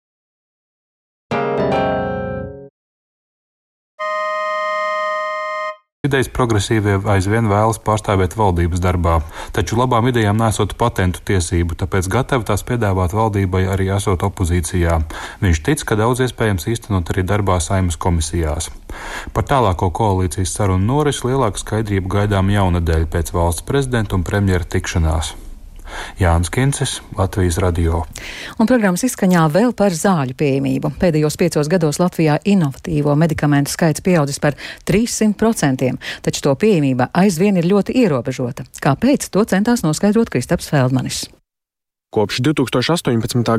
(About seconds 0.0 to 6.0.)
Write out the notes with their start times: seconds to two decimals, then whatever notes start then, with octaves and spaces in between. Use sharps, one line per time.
1.31 C#3 G3 G#3 A#3 A#4
1.58 C#2 F#2 B2 G3 D#5 E5
1.72 F#3 C5 G5 E6 G6
4.00 D#5 C6